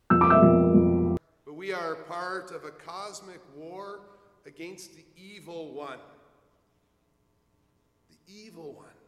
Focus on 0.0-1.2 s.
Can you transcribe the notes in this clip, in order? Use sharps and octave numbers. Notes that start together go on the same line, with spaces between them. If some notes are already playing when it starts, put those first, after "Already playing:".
F2 E6
D6
E5 E6
F2
F2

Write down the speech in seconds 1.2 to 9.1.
but we are part of a cosmic war against the evil one. The evil one.